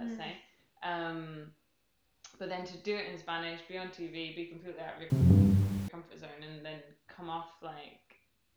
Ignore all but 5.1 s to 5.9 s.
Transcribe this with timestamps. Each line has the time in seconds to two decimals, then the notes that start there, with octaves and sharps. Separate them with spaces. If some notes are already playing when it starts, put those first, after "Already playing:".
5.12 C3
5.21 F2
5.30 G2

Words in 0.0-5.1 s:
Let's Mm. say. Um, but then to do it in Spanish, be on TV, be completely out of your